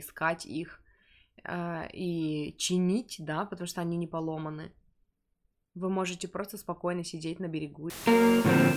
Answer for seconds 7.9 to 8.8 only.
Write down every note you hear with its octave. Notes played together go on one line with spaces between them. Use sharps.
F#3 A#3 A#4
A2 D3 F3 A#3 C4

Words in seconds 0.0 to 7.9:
искать их и чинить, да, потому что они не поломаны. Вы можете просто спокойно сидеть на берегу